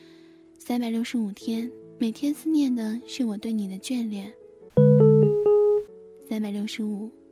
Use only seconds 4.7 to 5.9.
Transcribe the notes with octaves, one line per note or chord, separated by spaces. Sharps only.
D3 G#3 B4
A4
G#4
G#4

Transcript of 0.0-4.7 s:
三百六十五天，每天思念的是我对你的眷恋；